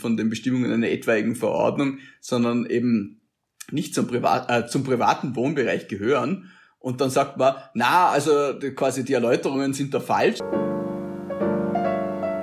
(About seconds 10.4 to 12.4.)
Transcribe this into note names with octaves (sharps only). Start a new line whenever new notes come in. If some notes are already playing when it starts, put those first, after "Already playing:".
Already playing: G2 D3 F3 G4 A4 A#4 C#5
G2 D3 F3 A3 A4 C#5
C#5
G2 D3 F3 A3 A#4 D5
F5
C#5 E5
E5